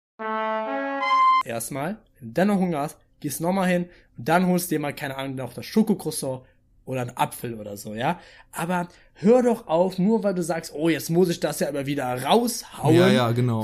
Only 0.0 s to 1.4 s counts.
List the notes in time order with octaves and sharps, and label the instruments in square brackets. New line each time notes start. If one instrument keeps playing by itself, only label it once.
[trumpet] A3
C#4
C6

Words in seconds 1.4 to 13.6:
erstmal. Wenn du dann noch Hunger hast, gehst nochmal hin und dann holst dir mal, keine Ahnung, noch das Schokocroissant oder einen Apfel oder so, ja. Aber hör doch auf, nur weil du sagst, oh, jetzt muss ich das ja aber wieder raushauen. Ja, ja, genau.